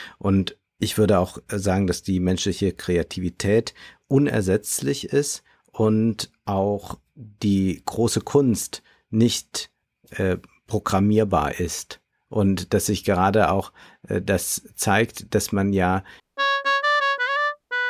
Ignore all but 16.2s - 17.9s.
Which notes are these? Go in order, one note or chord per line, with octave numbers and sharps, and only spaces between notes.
C#5
C#5
D5
C#5
B4
C#5
D5
B4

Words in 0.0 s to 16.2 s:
Und ich würde auch sagen, dass die menschliche Kreativität unersetzlich ist und auch die große Kunst nicht äh, programmierbar ist. Und dass sich gerade auch äh, das zeigt, dass man ja